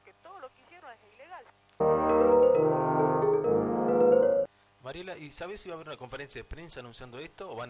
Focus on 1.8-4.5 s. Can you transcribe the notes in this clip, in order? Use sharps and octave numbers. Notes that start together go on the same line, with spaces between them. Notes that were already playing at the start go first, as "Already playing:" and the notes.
Already playing: D#2 D#3 G3 A#3 A#4
A#4
B4
B4
C5
F2 C3 D#3 A#4
A4
G#4
A4
G#1 G#2 F3 A#3 A#4
B4
B4
C5
C#5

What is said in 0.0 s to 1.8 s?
que todo lo que hicieron es ilegal.